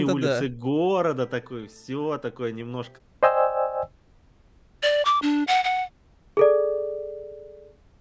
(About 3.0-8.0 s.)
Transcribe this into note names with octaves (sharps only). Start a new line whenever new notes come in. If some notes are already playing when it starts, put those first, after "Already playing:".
C5 D5 D#5 G5 G#5 E6
D5
D6
D4
F#5
F#5
G#4 A4 D5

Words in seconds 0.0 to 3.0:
визуально, да. улицы города, такой, все такое немножко